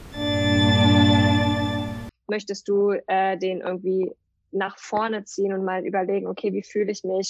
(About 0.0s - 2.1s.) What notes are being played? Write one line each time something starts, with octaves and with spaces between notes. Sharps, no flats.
G2 A#2 D4 A6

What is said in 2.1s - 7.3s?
Möchtest du äh, den irgendwie nach vorne ziehen und mal überlegen, okay, wie fühle ich mich?